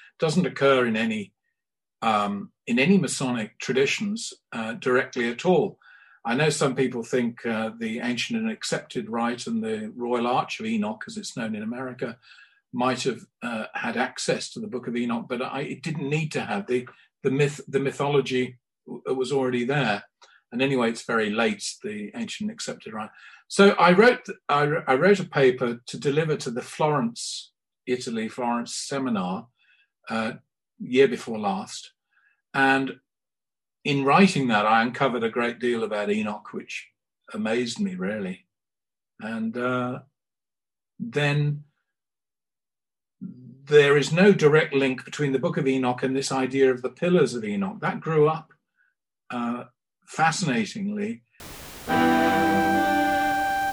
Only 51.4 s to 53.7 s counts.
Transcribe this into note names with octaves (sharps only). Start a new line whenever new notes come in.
G2 E3 B3 E4 G5
D4